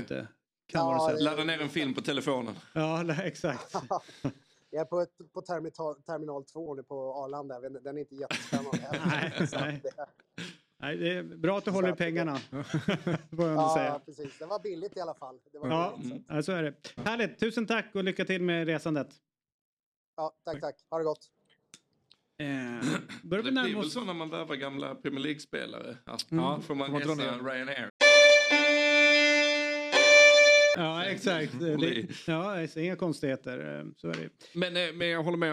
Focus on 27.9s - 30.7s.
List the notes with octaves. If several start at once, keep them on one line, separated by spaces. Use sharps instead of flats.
D5
D4
D5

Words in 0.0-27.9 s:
inte. Kan ja, vara Ladda ner en film på telefonen. Ja, exakt. jag är på, ett, på terminal, terminal 2 nu på Arlanda. Den är inte jättespännande. nej, nej. Nej, det är bra att du håller i pengarna. ja, säga. precis. Det var billigt i alla fall. Det var ja, billigt, så. ja, så är det. Härligt. Tusen tack och lycka till med resandet. Ja, tack, tack. Ha det gott. Eh, börjar det blir väl så när man värvar gamla Premier League-spelare. Att mm. Då får man hälsa Ryanair.